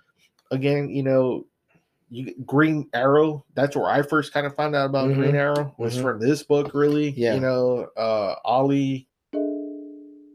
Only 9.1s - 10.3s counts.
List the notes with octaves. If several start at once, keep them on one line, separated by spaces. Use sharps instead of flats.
D4 G#4 A4 D#5 E5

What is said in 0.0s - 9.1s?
again, you know. You, Green Arrow. That's where I first kind of found out about Mhm. Green Arrow was Mhm. from this book. Really, Yeah. You know, uh, Ollie.